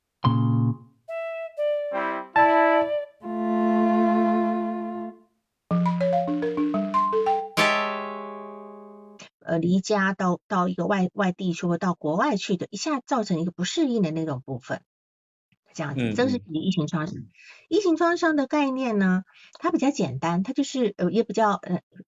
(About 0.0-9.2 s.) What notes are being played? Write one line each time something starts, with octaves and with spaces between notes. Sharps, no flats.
A#2 C#3 C6
E5
D5
G3 C4 E4
E4 D5 A5
A3 F4
F3
B5
C#5
F5
D4
A#4
D4
G3
C6
A4
G5
G#3 G4 C#5 E5 A5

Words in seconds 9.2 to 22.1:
呃离家到到一个外外地去或到国外去的，一下造成一个不适应的那种部分。这样子，这个是一型创伤。一型创伤的概念呢，它比较简单，它就是呃也比较呃